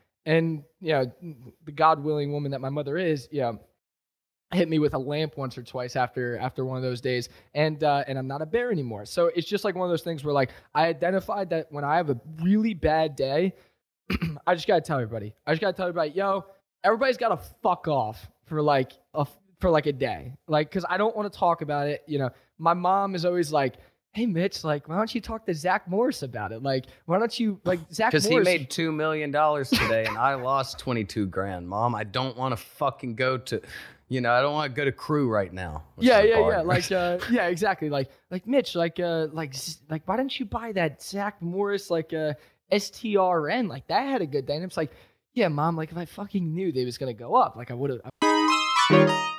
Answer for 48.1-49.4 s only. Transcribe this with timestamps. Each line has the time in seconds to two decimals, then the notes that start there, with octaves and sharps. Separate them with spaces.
48.22 D#4 G#4 B5
48.48 C6 D#6 E6
48.76 B5 C#6 D6 E6 F#6 A6
48.90 D#3 G3 D#4 F4 C#5
49.07 D#5 A#5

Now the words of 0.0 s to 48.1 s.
and you know the God willing woman that my mother is, yeah hit me with a lamp once or twice after after one of those days and uh, and I'm not a bear anymore. So it's just like one of those things where like I identified that when I have a really bad day, I just gotta tell everybody. I just gotta tell everybody, yo, everybody's gotta fuck off for like a for like a day, like because I don't want to talk about it. You know, my mom is always like. Hey Mitch, like, why don't you talk to Zach Morris about it? Like, why don't you like Zach Because he made two million dollars today, and I lost twenty two grand. Mom, I don't want to fucking go to, you know, I don't want to go to crew right now. Yeah, yeah, yeah. Like, uh, yeah, exactly. Like, like Mitch, like, uh, like, like, why don't you buy that Zach Morris, like, uh, STRN? Like, that had a good day. And it's like, yeah, mom. Like, if I fucking knew they was gonna go up, like, I would have, I